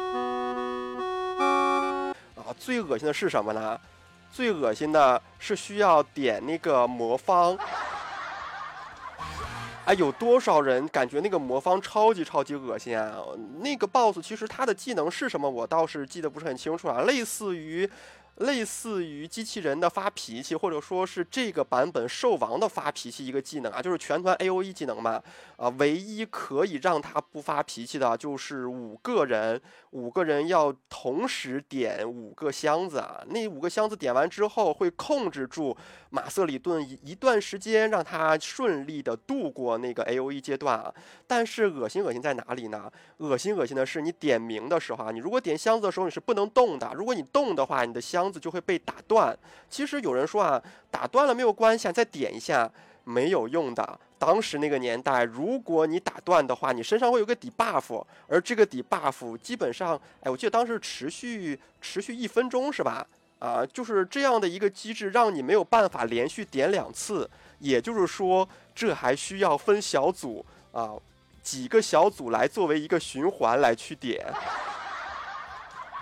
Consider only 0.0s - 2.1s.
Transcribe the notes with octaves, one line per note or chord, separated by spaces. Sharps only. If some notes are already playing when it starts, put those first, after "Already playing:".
Already playing: F#4
B3
F#4
F#4
C#4 D6
F#4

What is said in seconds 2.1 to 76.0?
啊，最恶心的是什么呢？最恶心的是需要点那个魔方。哎，有多少人感觉那个魔方超级超级恶心啊？那个 BOSS 其实他的技能是什么，我倒是记得不是很清楚啊，类似于。类似于机器人的发脾气，或者说是这个版本兽王的发脾气一个技能啊，就是全团 A O E 技能嘛。啊，唯一可以让他不发脾气的，就是五个人，五个人要同时点五个箱子啊。那五个箱子点完之后，会控制住 马瑟里顿一一段时间，让他顺利的度过那个 A O E 阶段啊。但是恶心恶心在哪里呢？恶心恶心的是，你点名的时候啊，你如果点箱子的时候你是不能动的，如果你动的话，你的箱子就会被打断。其实有人说啊，打断了没有关系，再点一下没有用的。当时那个年代，如果你打断的话，你身上会有个底 buff，而这个底 buff 基本上，哎，我记得当时持续持续一分钟是吧？啊，就是这样的一个机制，让你没有办法连续点两次。也就是说，这还需要分小组啊，几个小组来作为一个循环来去点。